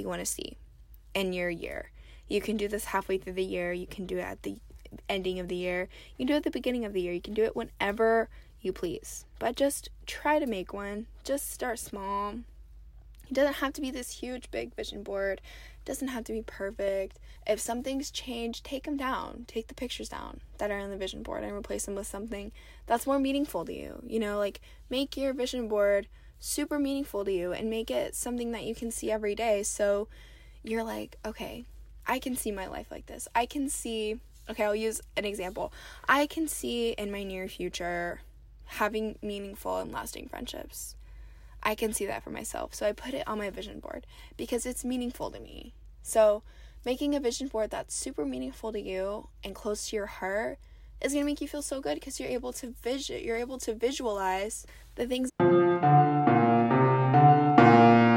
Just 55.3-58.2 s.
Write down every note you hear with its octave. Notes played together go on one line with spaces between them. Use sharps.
F3
D3
A#2
C3
D3
A#2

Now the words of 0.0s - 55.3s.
you want to see in your year you can do this halfway through the year you can do it at the ending of the year. You can do it at the beginning of the year. You can do it whenever you please. But just try to make one. Just start small. It doesn't have to be this huge, big vision board. Doesn't have to be perfect. If something's changed, take them down. Take the pictures down that are on the vision board and replace them with something that's more meaningful to you. You know, like make your vision board super meaningful to you and make it something that you can see every day. So you're like, okay, I can see my life like this. I can see okay, I'll use an example. I can see in my near future having meaningful and lasting friendships. I can see that for myself. So I put it on my vision board because it's meaningful to me. So making a vision board that's super meaningful to you and close to your heart is going to make you feel so good because you're able to vision you're able to visualize the things